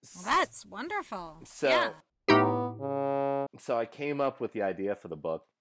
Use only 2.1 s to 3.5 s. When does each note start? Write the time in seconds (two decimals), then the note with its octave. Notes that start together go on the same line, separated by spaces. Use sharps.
2.29 A2 B3 D#4 G4
2.81 C#3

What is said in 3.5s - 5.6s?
so I came up with the idea for the book.